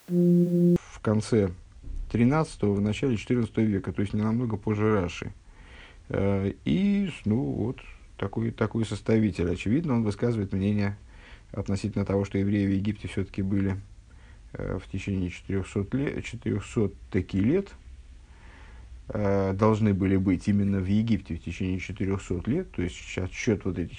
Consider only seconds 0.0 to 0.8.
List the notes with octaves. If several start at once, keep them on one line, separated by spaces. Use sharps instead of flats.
F3
F3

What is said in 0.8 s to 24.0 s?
в конце 13 в начале 14 века, то есть не намного позже Раши. Э, и, ну, вот, такой, такой составитель. Очевидно, он высказывает мнение относительно того, что евреи в Египте все-таки были э, в течение 400 лет, 400 таки лет, должны были быть именно в Египте в течение 400 лет, то есть отсчет вот этих